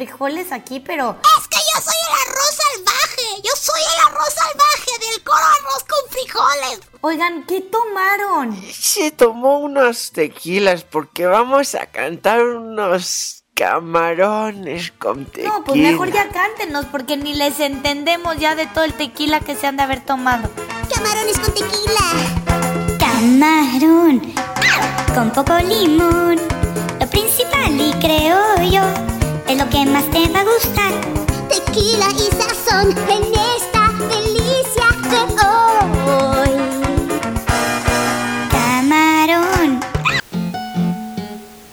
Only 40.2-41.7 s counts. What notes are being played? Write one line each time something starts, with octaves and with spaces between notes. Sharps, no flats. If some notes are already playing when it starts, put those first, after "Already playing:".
F2 F3 A3 G#5
F#5
F2 F3 A3
G#3